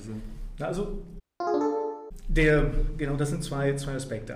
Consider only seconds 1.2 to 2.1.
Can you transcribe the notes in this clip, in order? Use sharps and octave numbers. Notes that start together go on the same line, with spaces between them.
F4
G#4
D4
A4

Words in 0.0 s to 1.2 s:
Sinn. Also